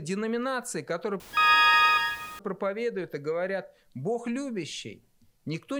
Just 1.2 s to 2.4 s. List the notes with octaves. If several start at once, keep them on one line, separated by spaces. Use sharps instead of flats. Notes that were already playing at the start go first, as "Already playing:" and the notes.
A#5 D#6 G#6